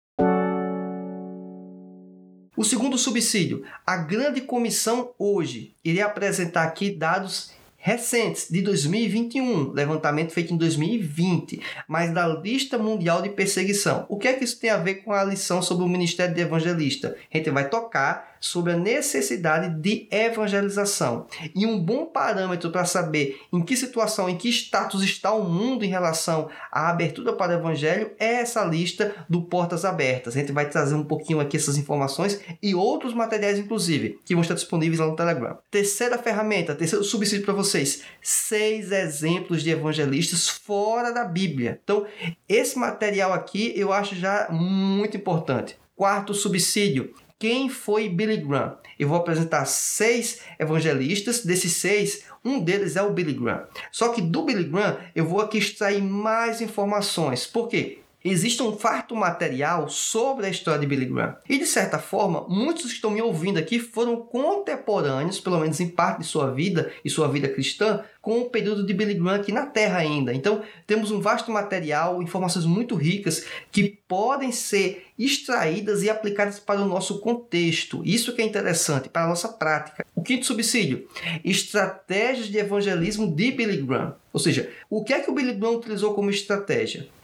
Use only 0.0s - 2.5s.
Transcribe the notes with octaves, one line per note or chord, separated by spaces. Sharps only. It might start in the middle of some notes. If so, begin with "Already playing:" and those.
F#3 C#4 F#4 A4 D5 F#5